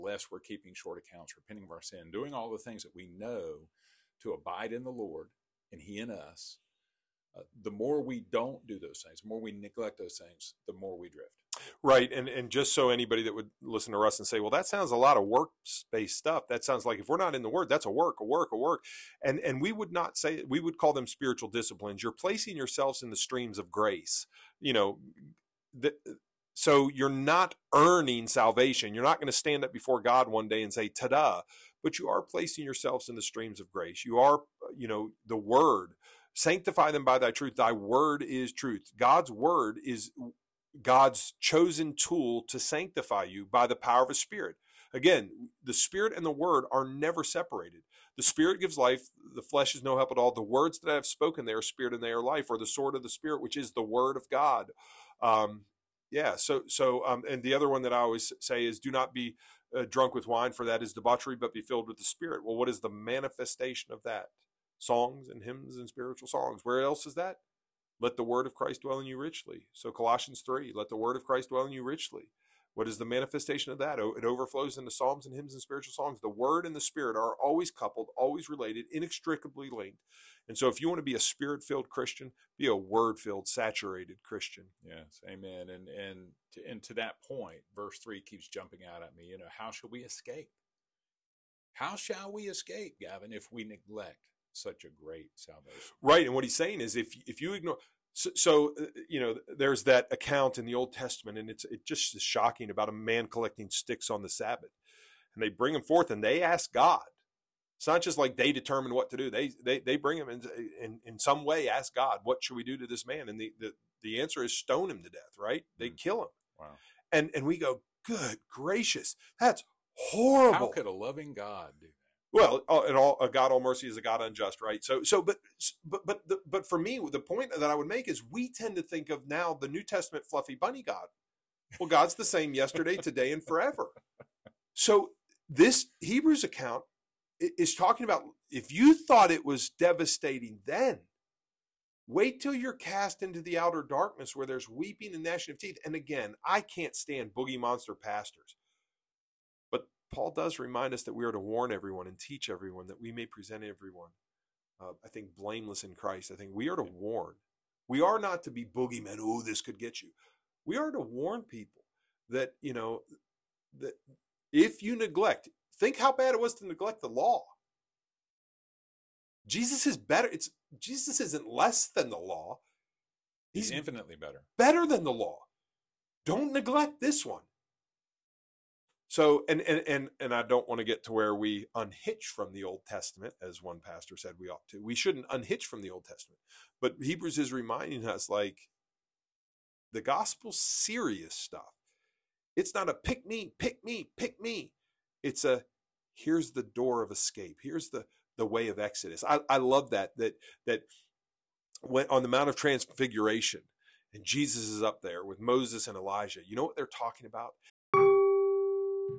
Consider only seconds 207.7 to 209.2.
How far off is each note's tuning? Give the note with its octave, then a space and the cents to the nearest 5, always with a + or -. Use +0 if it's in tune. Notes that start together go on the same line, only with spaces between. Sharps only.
G4 +0 C#6 +40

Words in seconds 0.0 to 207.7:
less we're keeping short accounts, repenting of our sin, doing all the things that we know to abide in the Lord and He in us, uh, the more we don't do those things, the more we neglect those things, the more we drift. Right, and and just so anybody that would listen to us and say, "Well, that sounds a lot of works-based stuff." That sounds like if we're not in the Word, that's a work, a work, a work, and and we would not say we would call them spiritual disciplines. You're placing yourselves in the streams of grace. You know, the, so you're not earning salvation. You're not going to stand up before God one day and say, "Ta-da!" But you are placing yourselves in the streams of grace. You are, you know, the Word. Sanctify them by thy truth. Thy word is truth. God's word is God's chosen tool to sanctify you by the power of a spirit. Again, the spirit and the word are never separated. The spirit gives life, the flesh is no help at all. The words that I have spoken, they are spirit and they are life, or the sword of the spirit, which is the word of God. Um, yeah, so so um, and the other one that I always say is do not be uh, drunk with wine, for that is debauchery, but be filled with the spirit. Well, what is the manifestation of that? Songs and hymns and spiritual songs. Where else is that? Let the word of Christ dwell in you richly. So Colossians 3, let the word of Christ dwell in you richly. What is the manifestation of that? It overflows into psalms and hymns and spiritual songs. The word and the spirit are always coupled, always related, inextricably linked. And so if you want to be a spirit-filled Christian, be a word-filled, saturated Christian. Yes, amen. And and to, and to that point, verse 3 keeps jumping out at me, you know, how shall we escape? How shall we escape, Gavin, if we neglect such a great salvation. Right, and what he's saying is if if you ignore so, so, uh, you know there's that account in the Old Testament, and it's it just is shocking about a man collecting sticks on the Sabbath, and they bring him forth and they ask God. It's not just like they determine what to do. They they they bring him in in, in some way ask God, what should we do to this man? And the the, the answer is stone him to death. Right? They mm. kill him. Wow. And and we go, good gracious, that's horrible. How could a loving God do well, all a God all mercy is a God unjust, right? So, so, but, but, but, the, but for me, the point that I would make is we tend to think of now the New Testament fluffy bunny God. Well, God's the same yesterday, today, and forever. So this Hebrews account is talking about if you thought it was devastating then, wait till you're cast into the outer darkness where there's weeping and gnashing of teeth. And again, I can't stand boogie monster pastors. Paul does remind us that we are to warn everyone and teach everyone that we may present everyone, uh, I think, blameless in Christ. I think we are to warn. We are not to be boogeymen. Oh, this could get you. We are to warn people that, you know, that if you neglect, think how bad it was to neglect the law. Jesus is better. It's Jesus isn't less than the law. He's, He's infinitely better. Better than the law. Don't neglect this one. So, and, and, and, and I don't want to get to where we unhitch from the Old Testament, as one pastor said we ought to. We shouldn't unhitch from the Old Testament. But Hebrews is reminding us like the gospel's serious stuff. It's not a pick me, pick me, pick me. It's a here's the door of escape. Here's the, the way of exodus. I, I love that, that, that when on the Mount of Transfiguration, and Jesus is up there with Moses and Elijah. You know what they're talking about?